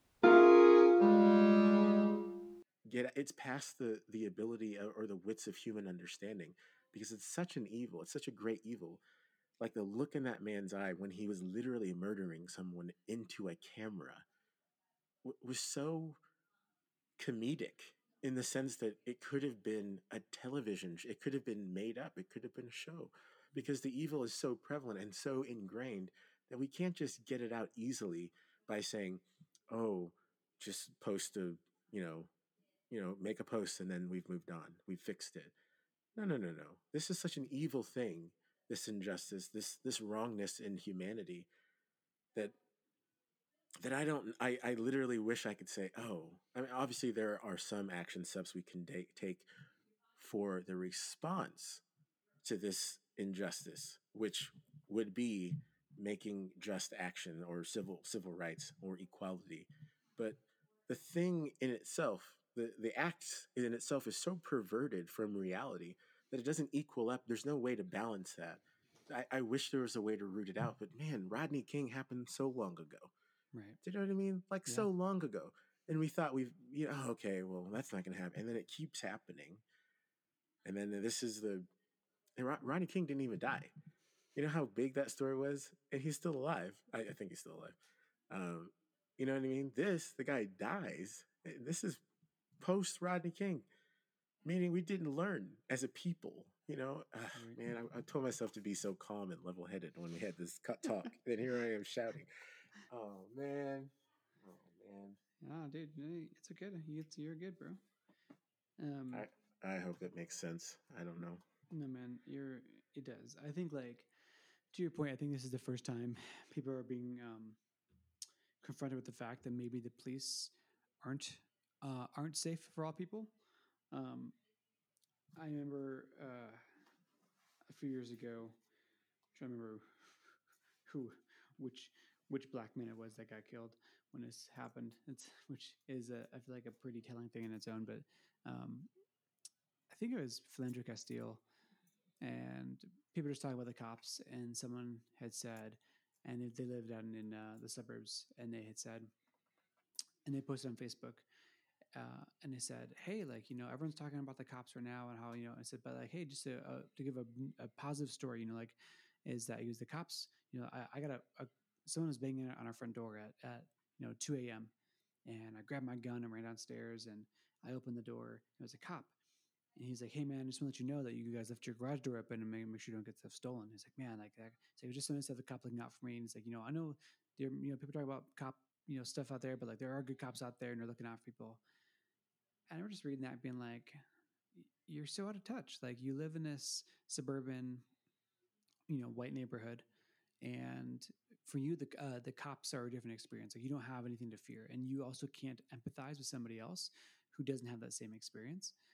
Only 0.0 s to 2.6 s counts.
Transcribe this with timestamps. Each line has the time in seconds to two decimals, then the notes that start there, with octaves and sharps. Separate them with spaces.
0.23 C#4 F4 G#4 A#4
1.00 G3 G#3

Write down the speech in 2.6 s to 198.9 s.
get, it's past the, the ability uh, or the wits of human understanding because it's such an evil. It's such a great evil. Like the look in that man's eye when he was literally murdering someone into a camera was so comedic in the sense that it could have been a television it could have been made up it could have been a show mm-hmm. because the evil is so prevalent and so ingrained that we can't just get it out easily by saying oh just post a you know you know make a post and then we've moved on we've fixed it. No no no no. This is such an evil thing this injustice this this wrongness in humanity that that I don't I, I literally wish I could say, oh, I mean obviously there are some action steps we can da- take for the response to this injustice, which would be making just action or civil civil rights or equality. But the thing in itself, the, the act in itself is so perverted from reality that it doesn't equal up. There's no way to balance that. I, I wish there was a way to root it out, but man, Rodney King happened so long ago. Right. Do you know what I mean? Like Yeah. so long ago. And we thought we've, you know, oh, okay, well, that's not going to happen. And then it keeps happening. And then this is the, and Ronnie King didn't even die. You know how big that story was? And he's still alive. I, I think he's still alive. Um, you know what I mean? This, the guy dies. Eh, This is post Rodney King, meaning we didn't learn as a people. You know, Ugh, man, I, I told myself to be so calm and level headed when we had this cut talk. and here I am shouting. Oh, man. Oh, man. Ah, dude, it's okay. You- It's, you're good, bro. Um, I- I hope that makes sense. I don't know. no, man, you're. It does. I think, like, to your point, I think this is the first time people are being um, confronted with the fact that maybe the police aren't uh, aren't safe for all people. Um, I remember uh, a few years ago. I'm trying to remember who, which, which black man it was that got killed when this happened. It's which is a, I feel like a pretty telling thing in its own. But um, I think it was Philando Castile, and people just talking about the cops, and someone had said, and if they lived out in uh, the suburbs, and they had said, and they posted on Facebook, uh, and they said, "Hey, like you know, everyone's talking about the cops right now and how you know." I said, "But like, hey, just to uh, to give a, a, positive story, you know, like is that use the cops, you know, I, I got a, a, someone was banging on our front door at at you know 2 a.m. and I grabbed my gun and ran downstairs and I opened the door. It was a cop, and he's like, "Hey man, I just want to let you know that you guys left your garage door open and make, make sure you don't get stuff stolen." He's like, "Man, like that." So he was just so nice to have the cop looking out for me, and he's like, "You know, I know there, you know, people talk about cop, you know, stuff out there, but like there are good cops out there and they're looking out for people." And I was just reading that, being like, "You're so out of touch. Like you live in this suburban, you know, white neighborhood." And for you the uh, the cops are a different experience like you don't have anything to fear and you also can't empathize with somebody else who doesn't have that same experience